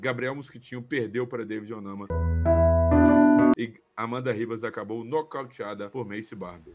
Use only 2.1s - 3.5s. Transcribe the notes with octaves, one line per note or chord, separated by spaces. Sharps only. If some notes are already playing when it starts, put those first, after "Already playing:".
Already playing: E2 B4
E2 E4
B2 D4
E4
D4
B2